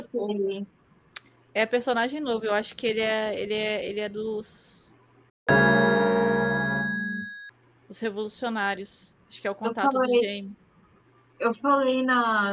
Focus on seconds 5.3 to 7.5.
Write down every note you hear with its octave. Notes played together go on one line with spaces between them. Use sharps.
D2 C#3 G3 A3 A#4 G#6